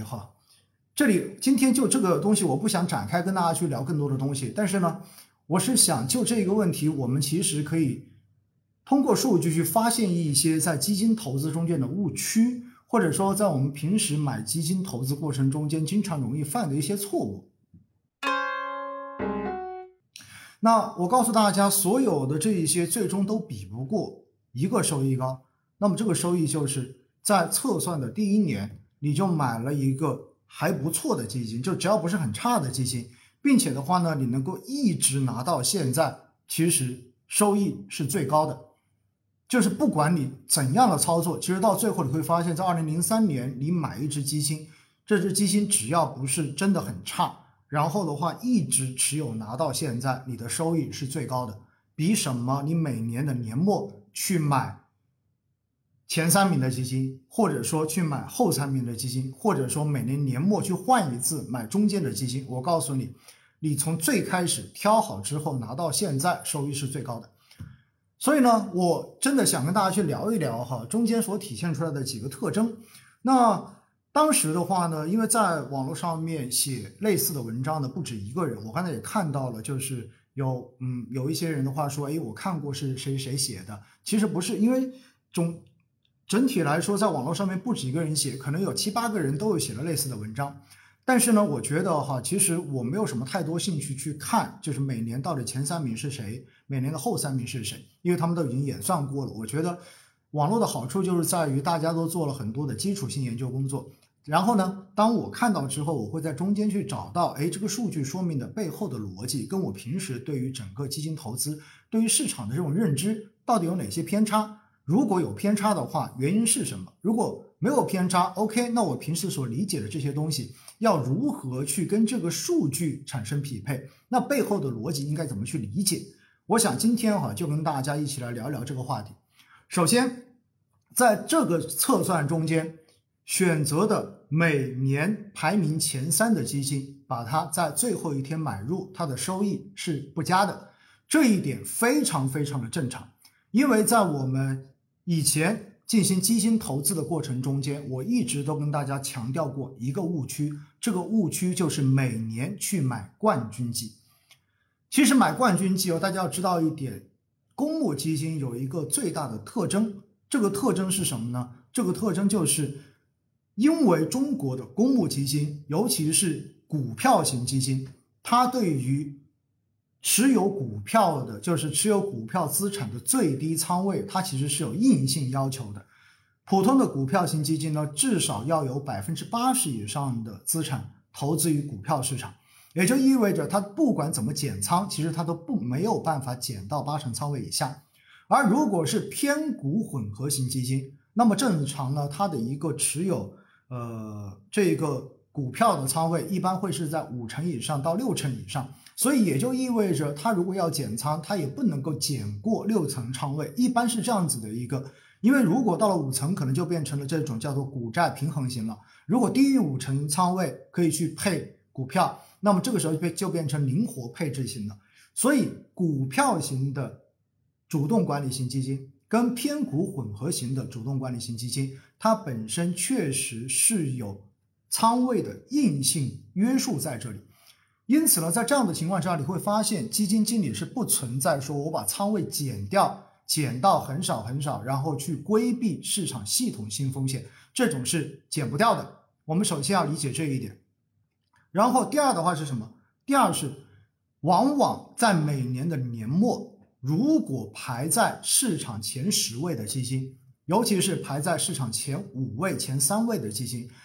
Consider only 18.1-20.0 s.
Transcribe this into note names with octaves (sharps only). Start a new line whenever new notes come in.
C#4 C5
C2 G#3
F#4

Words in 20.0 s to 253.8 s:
那我告诉大家，所有的这一些最终都比不过一个收益高。那么这个收益就是在测算的第一年，你就买了一个。还不错的基金，就只要不是很差的基金，并且的话呢，你能够一直拿到现在，其实收益是最高的。就是不管你怎样的操作，其实到最后你会发现，在二零零三年你买一只基金，这只基金只要不是真的很差，然后的话一直持有拿到现在，你的收益是最高的，比什么你每年的年末去买。前三名的基金，或者说去买后三名的基金，或者说每年年末去换一次买中间的基金，我告诉你，你从最开始挑好之后拿到现在，收益是最高的。所以呢，我真的想跟大家去聊一聊哈，中间所体现出来的几个特征。那当时的话呢，因为在网络上面写类似的文章的不止一个人，我刚才也看到了，就是有嗯有一些人的话说，哎，我看过是谁谁写的，其实不是，因为中。整体来说，在网络上面不止一个人写，可能有七八个人都有写了类似的文章。但是呢，我觉得哈，其实我没有什么太多兴趣去看，就是每年到底前三名是谁，每年的后三名是谁，因为他们都已经演算过了。我觉得网络的好处就是在于大家都做了很多的基础性研究工作，然后呢，当我看到之后，我会在中间去找到，哎，这个数据说明的背后的逻辑，跟我平时对于整个基金投资、对于市场的这种认知，到底有哪些偏差？如果有偏差的话，原因是什么？如果没有偏差，OK，那我平时所理解的这些东西，要如何去跟这个数据产生匹配？那背后的逻辑应该怎么去理解？我想今天哈，就跟大家一起来聊聊这个话题。首先，在这个测算中间。选择的每年排名前三的基金，把它在最后一天买入，它的收益是不佳的。这一点非常非常的正常，因为在我们以前进行基金投资的过程中间，我一直都跟大家强调过一个误区，这个误区就是每年去买冠军季。其实买冠军基哦，大家要知道一点，公募基金有一个最大的特征，这个特征是什么呢？这个特征就是。因为中国的公募基金，尤其是股票型基金，它对于持有股票的，就是持有股票资产的最低仓位，它其实是有硬性要求的。普通的股票型基金呢，至少要有百分之八十以上的资产投资于股票市场，也就意味着它不管怎么减仓，其实它都不没有办法减到八成仓位以下。而如果是偏股混合型基金，那么正常呢，它的一个持有。呃，这个股票的仓位一般会是在五成以上到六成以上，所以也就意味着它如果要减仓，它也不能够减过六层仓位，一般是这样子的一个。因为如果到了五层，可能就变成了这种叫做股债平衡型了。如果低于五成仓位可以去配股票，那么这个时候就就变成灵活配置型了。所以股票型的主动管理型基金。跟偏股混合型的主动管理型基金，它本身确实是有仓位的硬性约束在这里。因此呢，在这样的情况之下，你会发现基金经理是不存在说我把仓位减掉，减到很少很少，然后去规避市场系统性风险，这种是减不掉的。我们首先要理解这一点。然后第二的话是什么？第二是往往在每年的年末。如果排在市场前十位的基金，尤其是排在市场前五位、前三位的基金，